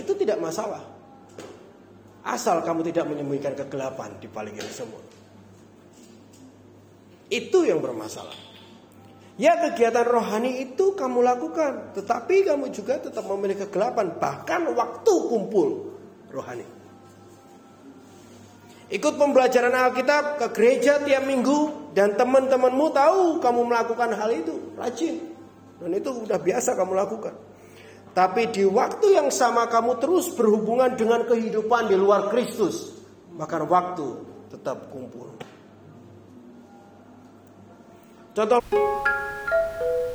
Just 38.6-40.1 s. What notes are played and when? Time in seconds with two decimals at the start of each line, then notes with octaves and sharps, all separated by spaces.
38.72 G#4 C#5
39.05 F6 G#6
39.47 E5 F6
39.80 B4